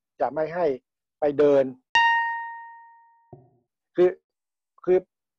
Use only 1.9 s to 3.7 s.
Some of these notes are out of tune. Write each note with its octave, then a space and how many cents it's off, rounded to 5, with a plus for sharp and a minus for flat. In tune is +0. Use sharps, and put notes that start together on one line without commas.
A#5 -10